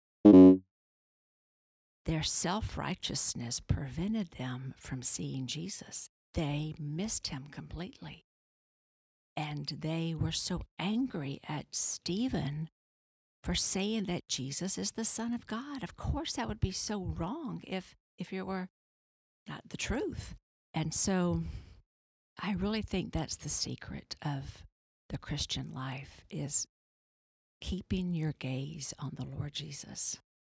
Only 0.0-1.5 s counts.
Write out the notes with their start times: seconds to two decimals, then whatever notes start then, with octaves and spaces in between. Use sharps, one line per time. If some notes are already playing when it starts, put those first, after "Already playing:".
0.25 G#2
0.33 F#2